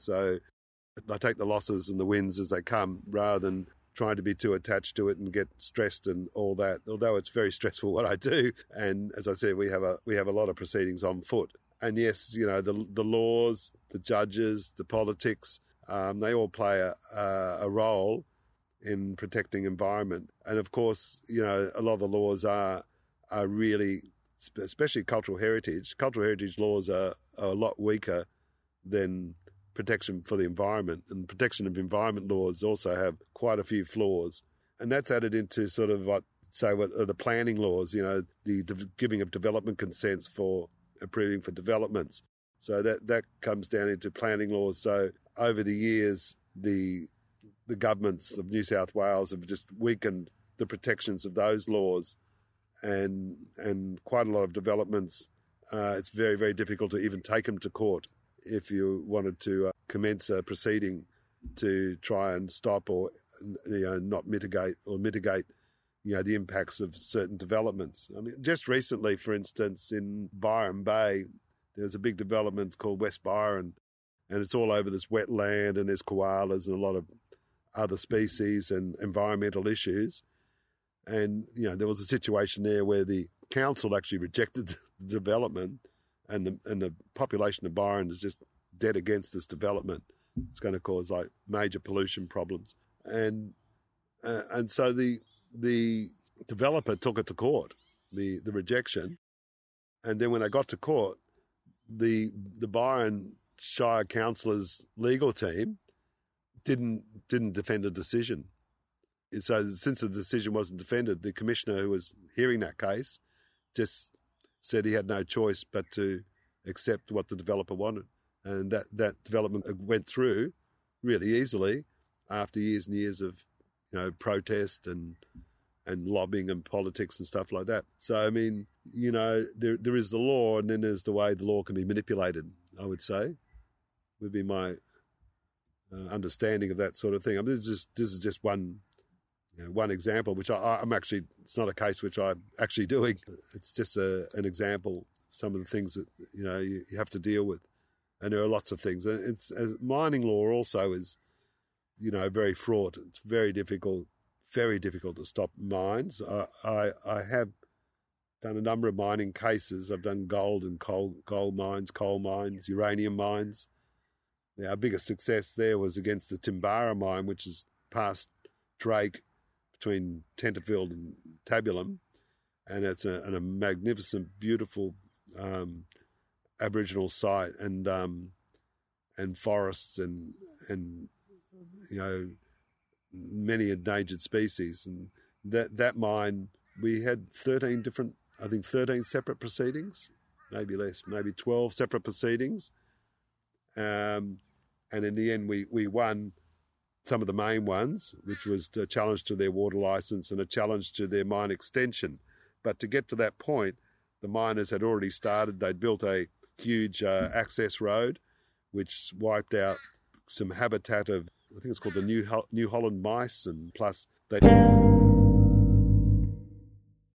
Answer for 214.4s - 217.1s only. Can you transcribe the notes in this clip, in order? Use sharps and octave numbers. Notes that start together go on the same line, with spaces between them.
G#1 G2 D3 A#3